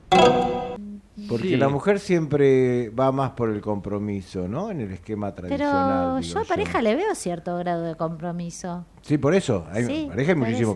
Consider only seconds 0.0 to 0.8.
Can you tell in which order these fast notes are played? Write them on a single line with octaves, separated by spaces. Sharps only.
F#3 C4 E4 B3 D#4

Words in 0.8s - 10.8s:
Porque Sí. la mujer siempre va más por el compromiso, ¿no? En el esquema Pero tradicional. yo digo a pareja le veo cierto grado de compromiso. Sí, por eso. Hay, Sí, pareja hay muchísimo eso.